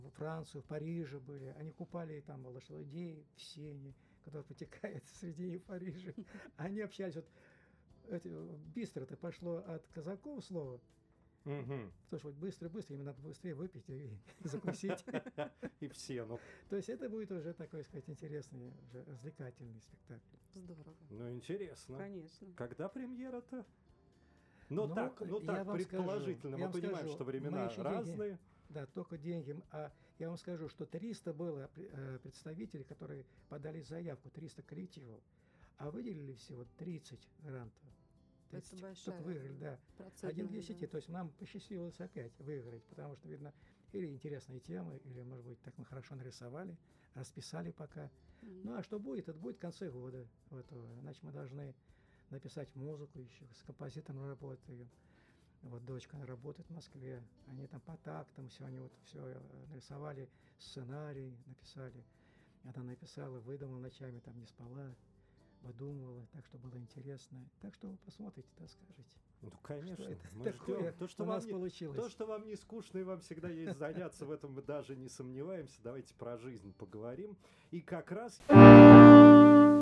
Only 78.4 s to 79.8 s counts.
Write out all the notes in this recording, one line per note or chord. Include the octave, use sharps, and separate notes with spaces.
A#2 G3 D4